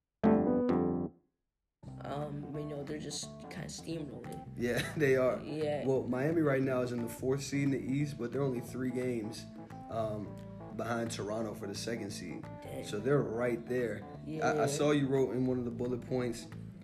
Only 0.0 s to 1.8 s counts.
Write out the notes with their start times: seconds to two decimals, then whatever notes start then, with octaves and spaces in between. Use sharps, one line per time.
0.24 G1 F2 D3 G3 A3
0.47 B3
0.69 G1 F2 D3 G3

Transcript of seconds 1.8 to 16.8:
um you know they're just kind of steamrolling Yeah, they are. Yeah. Well, Miami right now is in the fourth seed in the East, but they're only three games um, behind Toronto for the second seed. Dang. So they're right there. I, Yeah. I saw you wrote in one of the bullet points